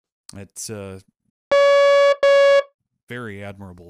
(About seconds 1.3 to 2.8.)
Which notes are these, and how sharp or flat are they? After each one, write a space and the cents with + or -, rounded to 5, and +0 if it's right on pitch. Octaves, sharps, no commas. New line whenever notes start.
C#5 +30
C#5 +15